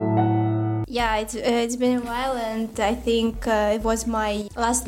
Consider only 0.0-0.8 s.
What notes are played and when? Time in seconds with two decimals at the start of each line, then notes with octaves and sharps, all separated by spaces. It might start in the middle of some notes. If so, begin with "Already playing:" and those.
Already playing: A2 F#3 A3 E5
0.17 F#5